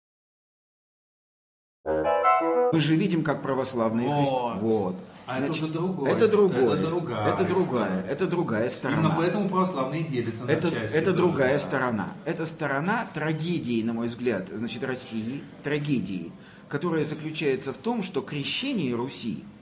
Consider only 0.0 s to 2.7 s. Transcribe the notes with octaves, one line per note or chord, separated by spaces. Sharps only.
D#2
B4 C5 D5 E5 G#5
E5 F#5 C6 E6
E3
B3